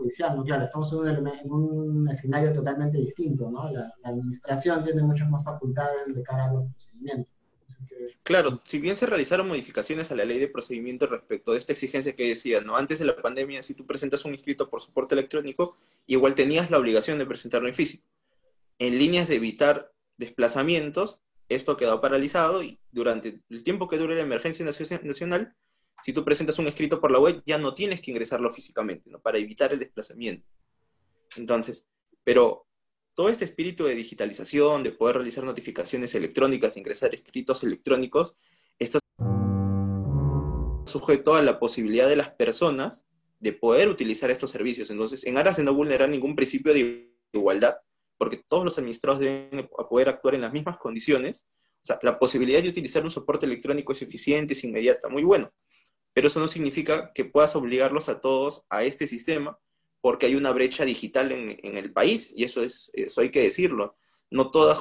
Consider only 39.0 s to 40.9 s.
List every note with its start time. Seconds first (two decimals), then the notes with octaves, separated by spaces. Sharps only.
39.20 G2 A#2
40.06 D2 C#3
40.48 A#1